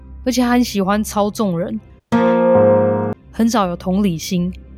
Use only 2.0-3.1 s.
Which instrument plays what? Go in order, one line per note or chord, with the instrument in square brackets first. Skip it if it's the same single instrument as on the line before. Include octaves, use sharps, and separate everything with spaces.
[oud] F3 [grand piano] A#3
[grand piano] G#2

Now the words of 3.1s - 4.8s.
很少有同理心。